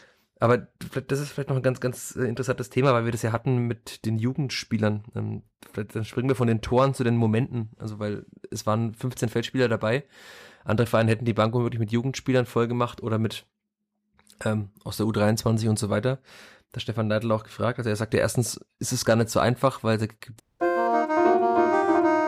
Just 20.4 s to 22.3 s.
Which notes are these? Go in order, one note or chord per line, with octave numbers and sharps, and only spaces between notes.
F4 C5
A#3
D#4
D#4
F4
A#3 F#4
A#3
D#4 F4
G4
D#4 E4
F4
D#4 E4